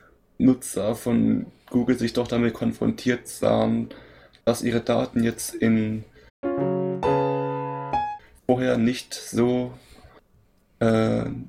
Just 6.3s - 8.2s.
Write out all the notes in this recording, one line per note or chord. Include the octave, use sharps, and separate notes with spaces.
C#4 F4
C#3 F#3
C#3 G#4 B4 A5
G#5